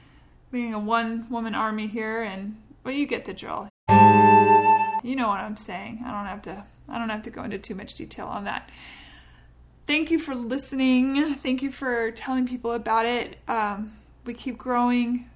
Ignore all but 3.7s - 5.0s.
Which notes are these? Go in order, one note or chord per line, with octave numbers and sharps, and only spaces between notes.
G#2 G3 G#3 A5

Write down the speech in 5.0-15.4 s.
You know what I'm saying. I don't have to I don't have to go into too much detail on that. Thank you for listening. Thank you for telling people about it. Um, we keep growing.